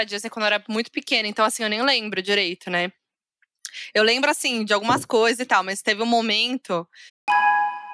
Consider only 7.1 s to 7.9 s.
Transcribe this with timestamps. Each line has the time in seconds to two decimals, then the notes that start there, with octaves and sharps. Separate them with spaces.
7.28 G#5 B5 G#6